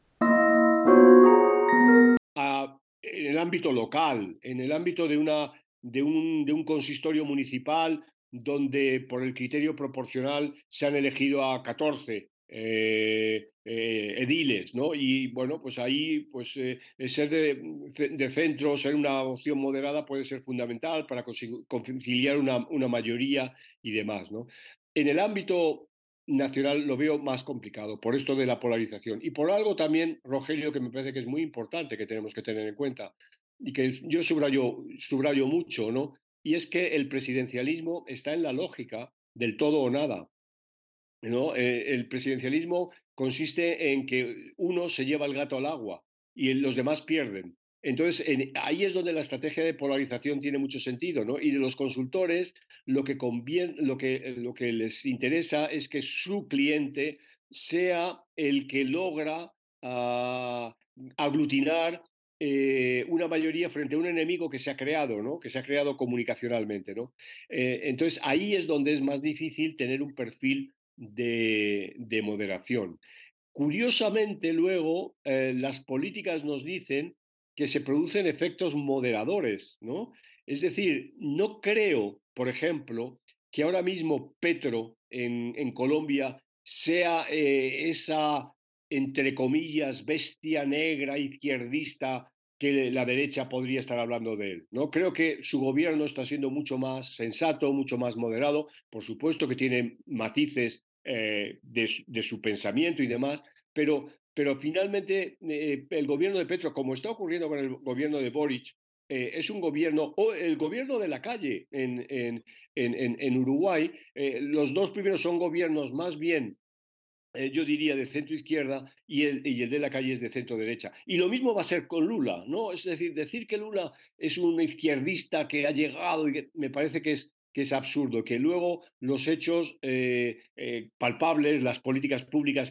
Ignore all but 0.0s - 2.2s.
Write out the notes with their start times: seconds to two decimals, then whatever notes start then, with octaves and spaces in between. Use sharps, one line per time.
0.21 A#3 E4 D#5 C6 E6 A#6
0.85 B3 D#4 F4 F#4 C5 C#5
1.23 G#4 F#5 A#5 C#7
1.69 B3 A#6
1.88 A#4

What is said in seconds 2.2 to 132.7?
a, en el ámbito local, en el ámbito de, una, de, un, de un consistorio municipal donde por el criterio proporcional se han elegido a 14 eh, eh, ediles, ¿no? Y bueno, pues ahí, pues eh, ser de, centro, ser una opción moderada puede ser fundamental para conciliar una, una mayoría y demás, ¿no? En el ámbito nacional lo veo más complicado por esto de la polarización y por algo también, Rogelio, que me parece que es muy importante que tenemos que tener en cuenta y que yo subrayo, subrayo mucho, ¿no? Y es que el presidencialismo está en la lógica del todo o nada. ¿no? Eh, el presidencialismo consiste en que uno se lleva el gato al agua y los demás pierden. Entonces, ahí es donde la estrategia de polarización tiene mucho sentido, ¿no? Y de los consultores, lo que, conviene, lo que, lo que les interesa es que su cliente sea el que logra ah, aglutinar eh, una mayoría frente a un enemigo que se ha creado, ¿no? Que se ha creado comunicacionalmente, ¿no? Eh, entonces, ahí es donde es más difícil tener un perfil de, moderación. Curiosamente, luego, eh, las políticas nos dicen que se producen efectos moderadores, ¿no? Es decir, no creo, por ejemplo, que ahora mismo Petro en, Colombia sea eh, esa, entre comillas, bestia negra izquierdista que la derecha podría estar hablando de él. ¿no? Creo que su gobierno está siendo mucho más sensato, mucho más moderado. Por supuesto que tiene matices eh, de, su pensamiento y demás, pero, pero finalmente eh, el gobierno de Petro, como está ocurriendo con el gobierno de Boric, eh, es un gobierno, o el gobierno de la calle en, en, en, Uruguay, los dos primeros son gobiernos más bien yo diría de centro izquierda y el, y el, de la calle es de centro derecha. Y lo mismo va a ser con Lula, ¿no? Es decir, decir que Lula es un izquierdista que ha llegado y que me parece que es que es absurdo, que luego los hechos eh, eh, palpables, las políticas públicas